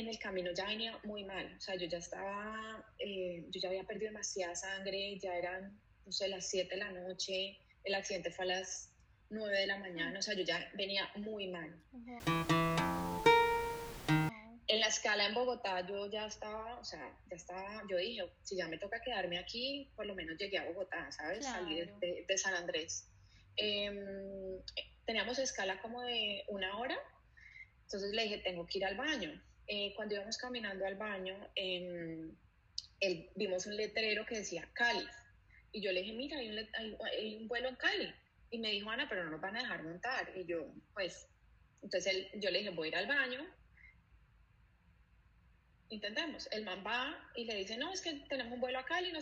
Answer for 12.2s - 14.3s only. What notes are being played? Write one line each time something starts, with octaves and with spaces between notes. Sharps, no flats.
E3
E3
F2
A#4
D#3